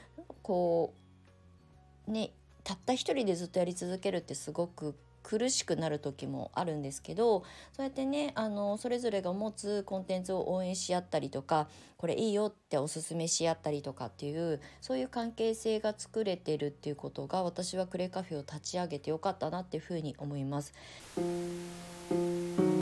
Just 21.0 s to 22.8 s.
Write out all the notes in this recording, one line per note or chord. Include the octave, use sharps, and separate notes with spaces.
F3
F3
D#3 F#3